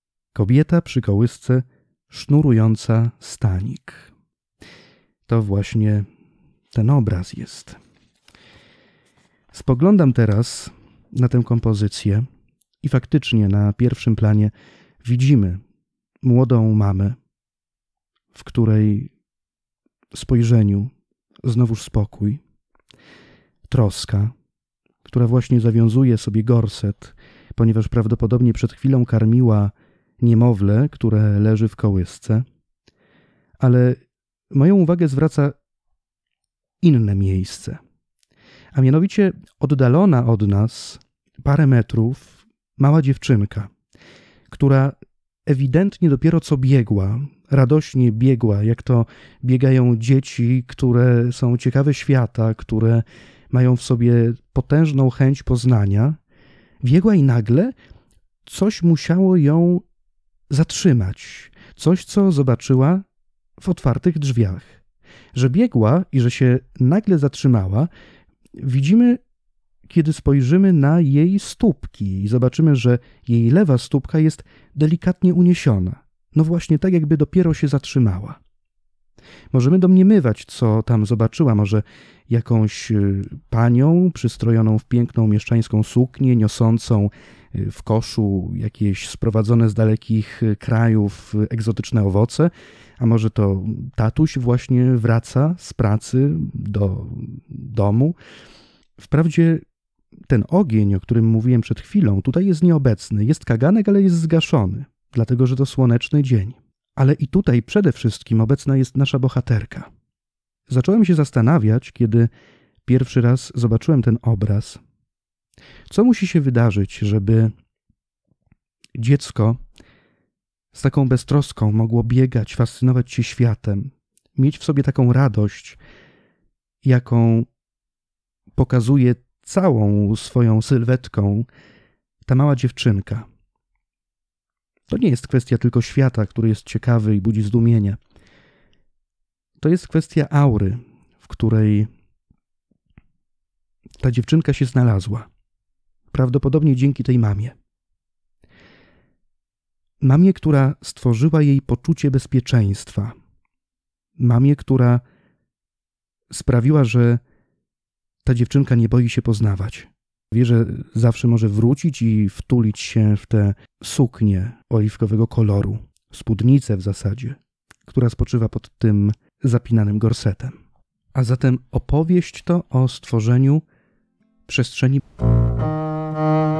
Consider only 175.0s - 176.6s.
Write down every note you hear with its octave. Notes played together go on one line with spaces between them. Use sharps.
A#1
D#3
D#3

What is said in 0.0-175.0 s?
Kobieta przy kołysce sznurująca stanik. To właśnie ten obraz jest. Spoglądam teraz na tę kompozycję i faktycznie na pierwszym planie widzimy młodą mamę, w której spojrzeniu znowuż spokój, troska, która właśnie zawiązuje sobie gorset, ponieważ prawdopodobnie przed chwilą karmiła niemowlę, które leży w kołysce. Ale moją uwagę zwraca inne miejsce– a mianowicie oddalona od nas parę metrów mała dziewczynka, która ewidentnie dopiero co biegła, radośnie biegła, jak to biegają dzieci, które są ciekawe świata, które mają w sobie potężną chęć poznania. Biegła i nagle coś musiało ją zatrzymać, coś, co zobaczyła w otwartych drzwiach. Że biegła i że się nagle zatrzymała, widzimy, kiedy spojrzymy na jej stópki i zobaczymy, że jej lewa stópka jest delikatnie uniesiona. No właśnie tak, jakby dopiero się zatrzymała. Możemy domniemywać, co tam zobaczyła, może jakąś y, panią przystrojoną w piękną mieszczańską suknię, niosącą y, w koszu jakieś sprowadzone z dalekich y, krajów egzotyczne owoce, a może to tatuś właśnie wraca z pracy do domu. Wprawdzie ten ogień, o którym mówiłem przed chwilą, tutaj jest nieobecny. Jest kaganek, ale jest zgaszony, dlatego że to słoneczny dzień. Ale i tutaj przede wszystkim obecna jest nasza bohaterka. Zacząłem się zastanawiać, kiedy pierwszy raz zobaczyłem ten obraz. Co musi się wydarzyć, żeby dziecko z taką beztroską mogło biegać, fascynować się światem, mieć w sobie taką radość, jaką pokazuje całą swoją sylwetką ta mała dziewczynka. To nie jest kwestia tylko świata, który jest ciekawy i budzi zdumienie. To jest kwestia aury, w której ta dziewczynka się znalazła. Prawdopodobnie dzięki tej mamie. Mamie, która stworzyła jej poczucie bezpieczeństwa. Mamie, która sprawiła, że ta dziewczynka nie boi się poznawać. Wie, że zawsze może wrócić i wtulić się w tę suknię oliwkowego koloru, spódnicę w zasadzie, która spoczywa pod tym zapinanym gorsetem. A zatem opowieść to o stworzeniu przestrzeni